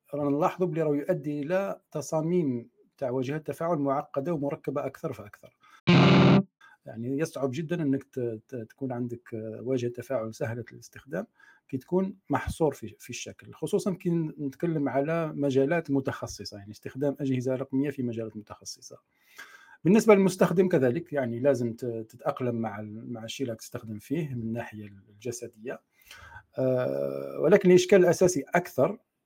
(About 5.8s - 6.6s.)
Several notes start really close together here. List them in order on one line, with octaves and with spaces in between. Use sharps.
F3 C#3 G#3 G3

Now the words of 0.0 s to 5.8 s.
رانا نلاحظوا بلي راه يؤدي إلى تصاميم تاع واجهات تفاعل معقدة ومركبة أكثر فأكثر.